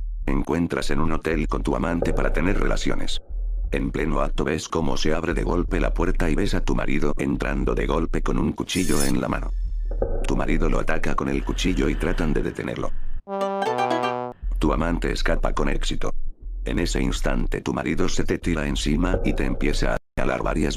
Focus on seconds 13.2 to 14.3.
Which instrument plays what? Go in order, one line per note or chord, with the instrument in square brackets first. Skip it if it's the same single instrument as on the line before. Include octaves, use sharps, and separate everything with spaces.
[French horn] G3
[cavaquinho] D5
G5
[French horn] B2 [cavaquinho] A4 A5
[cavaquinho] G4 G5
E4 E5
G4 G5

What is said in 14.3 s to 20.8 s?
Tu amante escapa con éxito. En ese instante tu marido se te tira encima y te empieza a alar varias